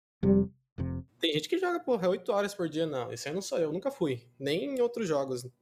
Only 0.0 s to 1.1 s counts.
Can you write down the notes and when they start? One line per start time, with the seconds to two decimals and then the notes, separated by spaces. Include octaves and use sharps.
0.23 F1 F2 C3 G3
0.78 F1 F2 C3